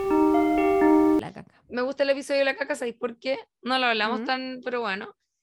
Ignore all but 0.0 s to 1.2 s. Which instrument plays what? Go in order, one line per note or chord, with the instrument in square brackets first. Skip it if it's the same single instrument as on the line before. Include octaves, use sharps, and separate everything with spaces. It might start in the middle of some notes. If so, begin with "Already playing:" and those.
Already playing: [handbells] G4
D#4
F5
G4
D#4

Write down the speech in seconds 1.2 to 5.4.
la caca. Me gusta el episodio de la caca, ¿sabéis por qué? No lo hablamos tan, pero bueno.